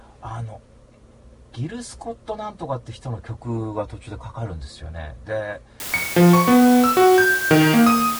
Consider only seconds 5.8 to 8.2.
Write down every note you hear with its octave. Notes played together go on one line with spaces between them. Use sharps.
C#7
F3
C#6
B3
E6
F#4
G6
D#3
A#3
D#6